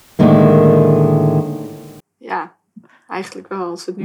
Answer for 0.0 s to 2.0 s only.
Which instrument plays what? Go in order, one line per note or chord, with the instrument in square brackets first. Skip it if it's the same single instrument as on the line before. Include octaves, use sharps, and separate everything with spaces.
[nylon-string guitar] A2 D3 D#3 G#3 A#3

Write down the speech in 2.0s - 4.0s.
ja. Eigenlijk wel. Als het nu...